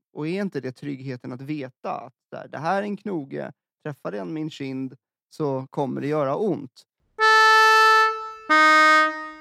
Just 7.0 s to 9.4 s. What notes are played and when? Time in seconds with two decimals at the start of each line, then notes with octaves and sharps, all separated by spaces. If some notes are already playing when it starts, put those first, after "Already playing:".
7.21 A4
8.50 D#4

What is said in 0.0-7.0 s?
Och är inte det tryggheten att veta att där, det här är en knoge, träffar den min kind så kommer det göra ont.